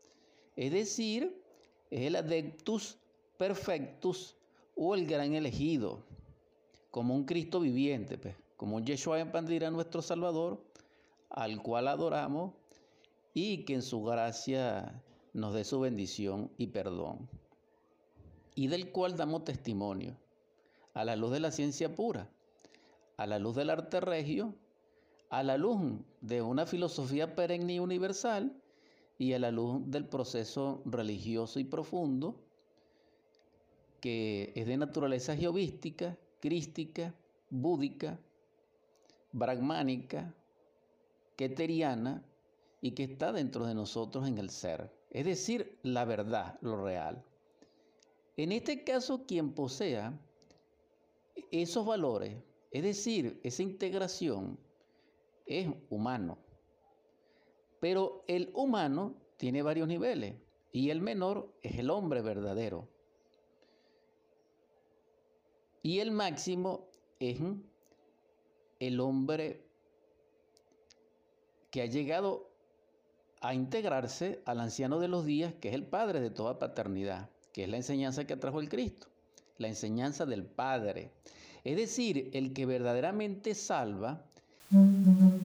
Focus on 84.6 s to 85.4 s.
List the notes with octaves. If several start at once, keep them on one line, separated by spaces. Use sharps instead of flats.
G3
F#3
F#3